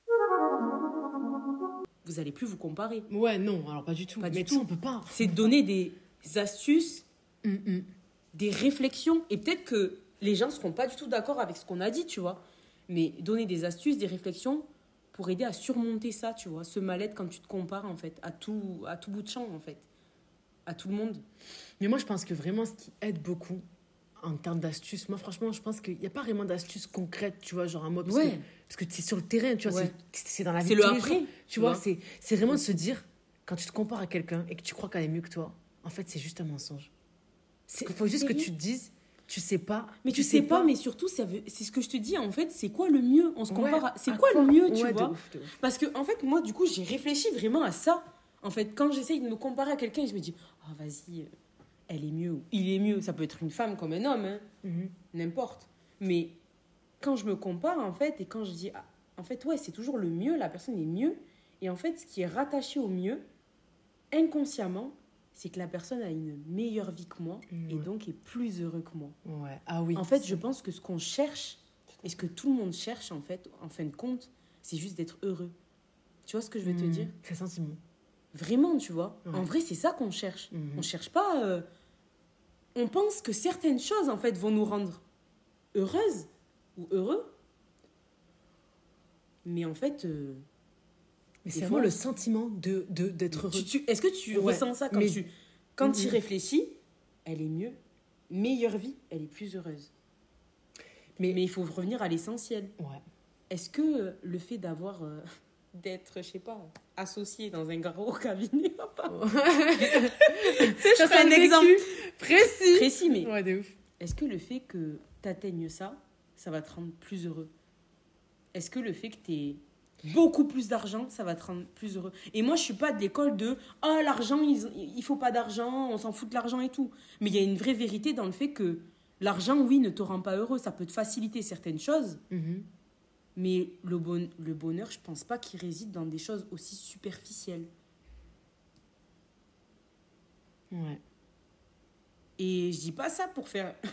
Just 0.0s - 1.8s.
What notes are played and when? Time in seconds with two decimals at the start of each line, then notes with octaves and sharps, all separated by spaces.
0.08 A#4
0.19 G#4
0.28 F#4
0.39 D#4
0.49 C#4
0.59 A#3
0.70 C#4
0.80 D#4
0.93 D#4
1.01 C#4
1.11 C#4
1.21 A#3
1.31 C#4
1.45 C#4
1.60 F#4